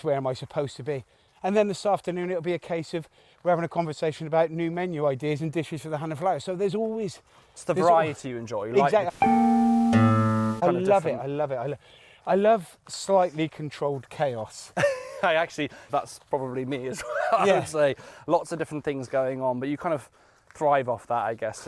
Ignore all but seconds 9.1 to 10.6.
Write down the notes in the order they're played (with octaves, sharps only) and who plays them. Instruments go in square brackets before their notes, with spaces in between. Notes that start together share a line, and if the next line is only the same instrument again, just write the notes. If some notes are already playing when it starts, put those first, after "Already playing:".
[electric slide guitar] A#3 A4 G5
[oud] A2